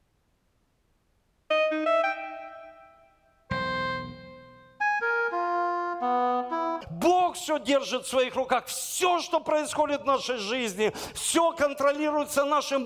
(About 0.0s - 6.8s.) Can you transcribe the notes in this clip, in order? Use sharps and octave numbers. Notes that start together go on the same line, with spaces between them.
D#5
D#4
E5
G5
E1 B1 C5
G#5
A#4
F4
B3
E4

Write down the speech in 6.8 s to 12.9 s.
Бог все держит в своих руках. Все, что происходит в нашей жизни, все контролируется нашим